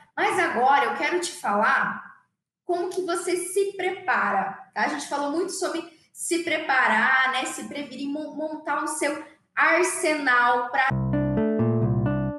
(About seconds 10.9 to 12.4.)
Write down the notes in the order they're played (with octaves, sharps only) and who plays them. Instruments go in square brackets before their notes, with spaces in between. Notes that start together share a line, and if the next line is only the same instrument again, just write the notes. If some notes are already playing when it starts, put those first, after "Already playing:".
[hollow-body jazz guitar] C2
D4
A3
A#2
C2
D4